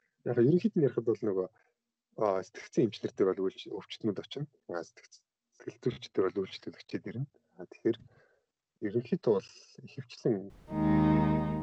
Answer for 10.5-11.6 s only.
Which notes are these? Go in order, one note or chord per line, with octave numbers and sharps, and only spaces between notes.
D#2 D#3 G#3 D#4